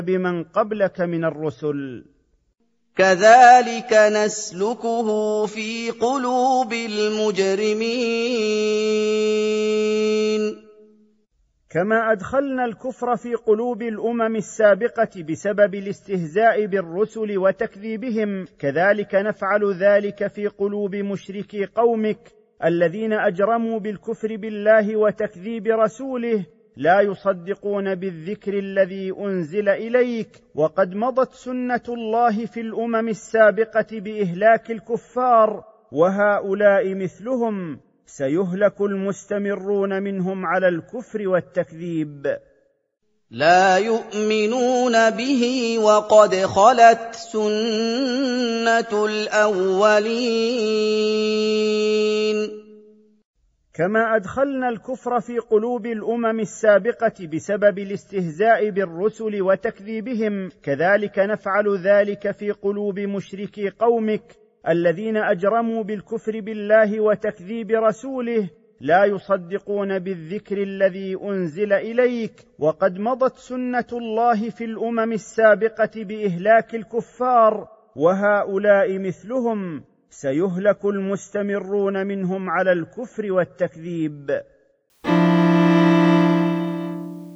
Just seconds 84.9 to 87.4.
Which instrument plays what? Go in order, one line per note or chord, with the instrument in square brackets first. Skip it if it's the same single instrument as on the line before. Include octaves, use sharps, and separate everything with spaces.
[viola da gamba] F3 D4 E4